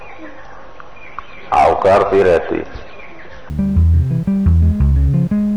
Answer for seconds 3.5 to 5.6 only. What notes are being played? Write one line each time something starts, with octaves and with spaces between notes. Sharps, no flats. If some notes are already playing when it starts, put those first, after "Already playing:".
Already playing: D2
G3
E2
C3
E3
G3
E2
G#3
C#2
C#3
F3
G#3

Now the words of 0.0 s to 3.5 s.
आवकारती रहती